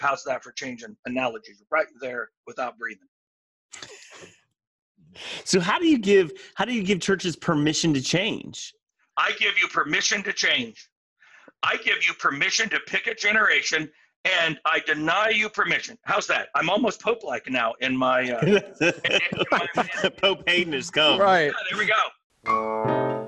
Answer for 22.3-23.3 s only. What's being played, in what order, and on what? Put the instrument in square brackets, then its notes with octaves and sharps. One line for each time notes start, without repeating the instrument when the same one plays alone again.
[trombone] A2 [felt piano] C#6 D6 C7
[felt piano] C3 D#4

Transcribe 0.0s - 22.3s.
How's that for changing analogies? Right there without breathing. So how do you give how do you give churches permission to change? I give you permission to change. I give you permission to pick a generation and I deny you permission. How's that? I'm almost Pope like now in my, uh, in my Pope Haydn has come. Right. Yeah, there we go.